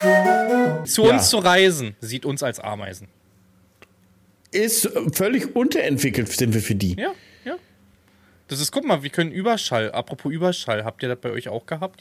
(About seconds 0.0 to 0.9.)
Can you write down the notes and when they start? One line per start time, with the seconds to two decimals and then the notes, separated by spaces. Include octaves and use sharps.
0.01 F#3 D#5
0.25 A3 F#5
0.48 B3 B4
0.66 D#3